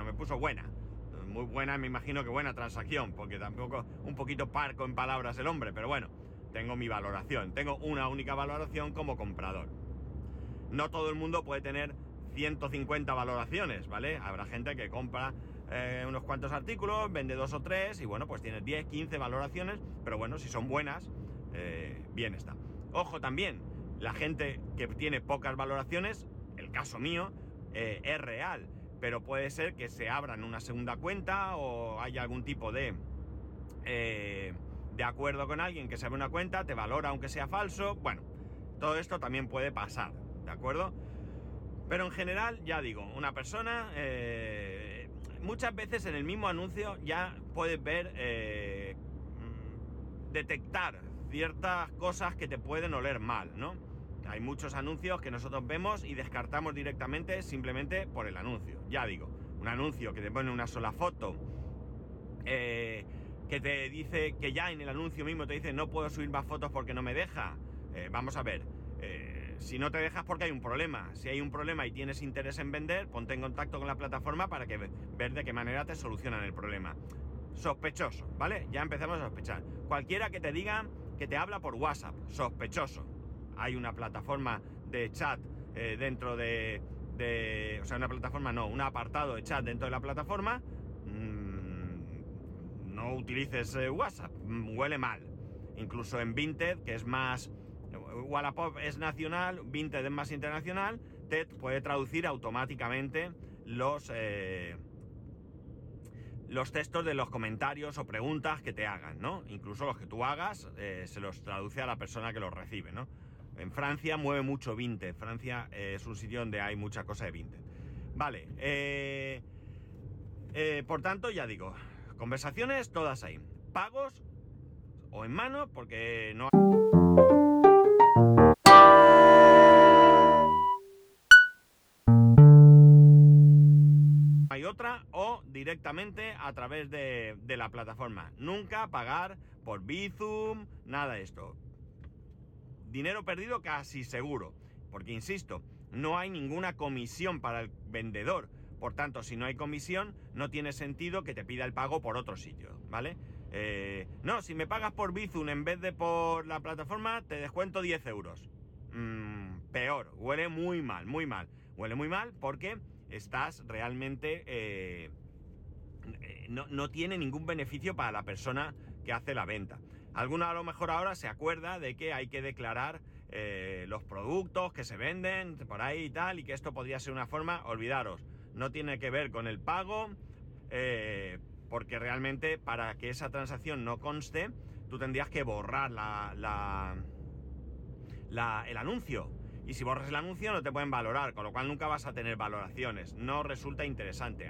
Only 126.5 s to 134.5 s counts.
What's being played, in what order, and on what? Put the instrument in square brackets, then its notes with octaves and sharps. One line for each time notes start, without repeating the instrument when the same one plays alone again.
[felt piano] G3
A4
F2
C5
D4
G4
G#4
A#5
A#2
D#2
[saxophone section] D#2 A#3 E4 [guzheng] G4 [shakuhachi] D5 [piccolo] B5
[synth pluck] F#6
[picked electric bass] A#2
D3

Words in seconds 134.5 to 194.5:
hay otra, o directamente a través de, la plataforma. Nunca pagar por Bizum, nada de esto. Dinero perdido casi seguro, porque insisto, no hay ninguna comisión para el vendedor. Por tanto, si no hay comisión, no tiene sentido que te pida el pago por otro sitio, ¿vale? Eh, no, si me pagas por Bizum en vez de por la plataforma, te descuento 10 euros. Mm, peor, huele muy mal, muy mal. Huele muy mal porque estás realmente... Eh, eh, no, tiene ningún beneficio para la persona que hace la venta. Alguno a lo mejor ahora se acuerda de que hay que declarar eh, los productos que se venden por ahí y tal, y que esto podría ser una forma, olvidaros, no tiene que ver con el pago, porque realmente para que esa transacción no conste, tú tendrías que borrar la, la, el anuncio y si borras el anuncio no te pueden valorar, con lo cual nunca vas a tener valoraciones. No resulta interesante.